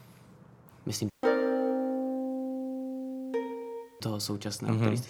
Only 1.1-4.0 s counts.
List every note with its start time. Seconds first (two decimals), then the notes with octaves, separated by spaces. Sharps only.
1.23 C4 D#4 A#4 D5
3.34 A#4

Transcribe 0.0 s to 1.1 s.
Myslím